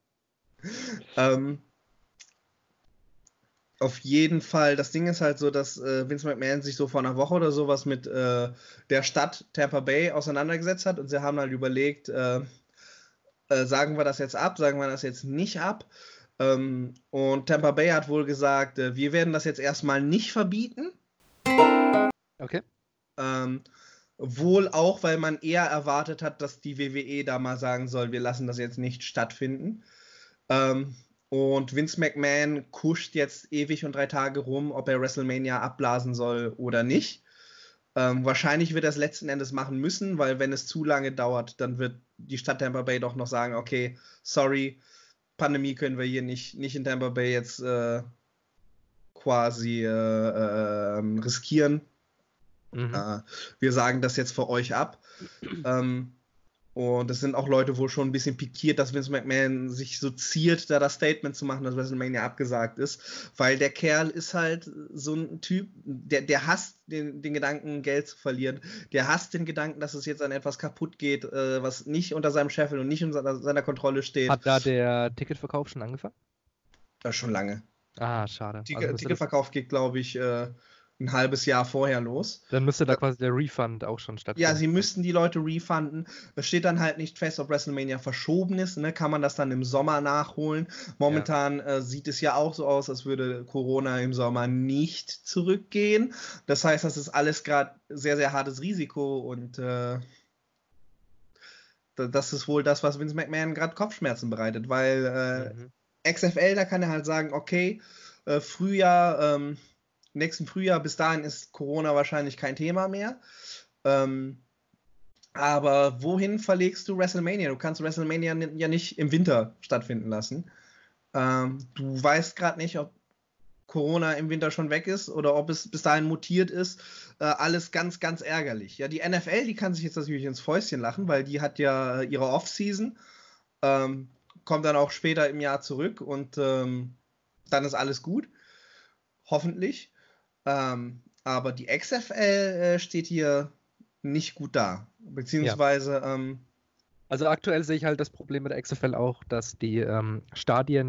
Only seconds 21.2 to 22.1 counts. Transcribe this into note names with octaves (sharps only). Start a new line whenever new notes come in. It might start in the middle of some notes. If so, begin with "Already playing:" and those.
C4 B5
D4 E4 A#4
G#3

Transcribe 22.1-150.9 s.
Okay. Ähm, wohl auch, weil man eher erwartet hat, dass die WWE da mal sagen soll, wir lassen das jetzt nicht stattfinden. Ähm, und Vince McMahon kuscht jetzt ewig und drei Tage rum, ob er WrestleMania abblasen soll oder nicht. Ähm, wahrscheinlich wird er es letzten Endes machen müssen, weil wenn es zu lange dauert, dann wird die Stadt Tampa Bay doch noch sagen, okay, sorry, Pandemie können wir hier nicht, nicht in Tampa Bay jetzt äh, quasi äh, äh, riskieren. Mhm. Äh, wir sagen das jetzt für euch ab. Ähm, und es sind auch Leute wohl schon ein bisschen pikiert, dass Vince McMahon sich so ziert, da das Statement zu machen, dass WrestleMania abgesagt ist. Weil der Kerl ist halt so ein Typ, der, der hasst den, den Gedanken, Geld zu verlieren. Der hasst den Gedanken, dass es jetzt an etwas kaputt geht, äh, was nicht unter seinem Scheffel und nicht unter seiner Kontrolle steht. Hat da der Ticketverkauf schon angefangen? Ja, schon lange. Ah, schade. Ticket, also, Ticketverkauf geht, glaube ich, äh, ein halbes Jahr vorher los. Dann müsste da quasi der Refund auch schon stattfinden. Ja, sie müssten die Leute refunden. Es steht dann halt nicht fest, ob WrestleMania verschoben ist. Ne? Kann man das dann im Sommer nachholen? Momentan ja. äh, sieht es ja auch so aus, als würde Corona im Sommer nicht zurückgehen. Das heißt, das ist alles gerade sehr, sehr hartes Risiko und äh, das ist wohl das, was Vince McMahon gerade Kopfschmerzen bereitet, weil äh, mhm. XFL, da kann er halt sagen, okay, äh, Frühjahr, ähm, nächsten Frühjahr, bis dahin ist Corona wahrscheinlich kein Thema mehr. Ähm, aber wohin verlegst du WrestleMania? Du kannst WrestleMania ja nicht im Winter stattfinden lassen. Ähm, du weißt gerade nicht, ob Corona im Winter schon weg ist oder ob es bis dahin mutiert ist. Äh, alles ganz, ganz ärgerlich. Ja, die NFL, die kann sich jetzt natürlich ins Fäustchen lachen, weil die hat ja ihre Off-Season, ähm, kommt dann auch später im Jahr zurück und ähm, dann ist alles gut. Hoffentlich. Ähm, aber die XFL äh, steht hier nicht gut da. Beziehungsweise. Ja. Ähm, also aktuell sehe ich halt das Problem mit der XFL auch, dass die ähm, Stadien